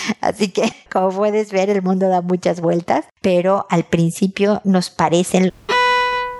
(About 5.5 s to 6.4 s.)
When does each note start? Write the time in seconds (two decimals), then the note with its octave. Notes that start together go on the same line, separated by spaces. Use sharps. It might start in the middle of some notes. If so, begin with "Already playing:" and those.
5.69 B4